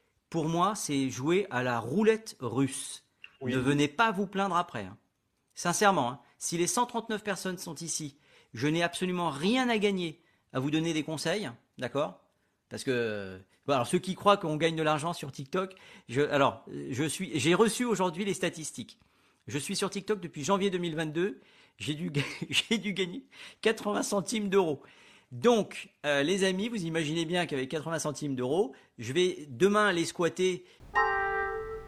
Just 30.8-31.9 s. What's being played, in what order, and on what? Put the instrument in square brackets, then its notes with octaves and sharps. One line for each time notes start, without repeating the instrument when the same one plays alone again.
[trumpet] G4 [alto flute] A4 [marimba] G#5 C6 E6 [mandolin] A#5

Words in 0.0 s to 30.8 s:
pour moi, c'est jouer à la roulette russe. Oui. Ne venez pas vous plaindre après. hein. Sincèrement, hein, si les 139 personnes sont ici, je n'ai absolument rien à gagner à vous donner des conseils, d'accord? Parce que alors ceux qui croient qu'on gagne de l'argent sur TikTok, alors j'ai reçu aujourd'hui les statistiques. Je suis sur TikTok depuis janvier 2022, j'ai dû j'ai dû gagner 80 centimes d'euros. Donc, euh, les amis, vous imaginez bien qu'avec 80 centimes d'euros, je vais demain aller squatter